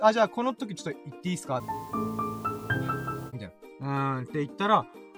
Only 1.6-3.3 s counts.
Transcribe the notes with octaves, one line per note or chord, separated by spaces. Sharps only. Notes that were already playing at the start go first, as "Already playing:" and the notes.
Already playing: A1 A2 A3 C6
A5
A1 A2 A3 D6
D6
E6
C2 C3 E3 C4 G6
E6
E6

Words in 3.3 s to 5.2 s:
みたいな。うーん、って言ったら、